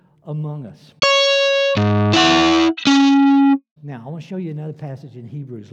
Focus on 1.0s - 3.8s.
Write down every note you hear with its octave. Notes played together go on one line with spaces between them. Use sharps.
C#5
G#2
E4 F#5
C#4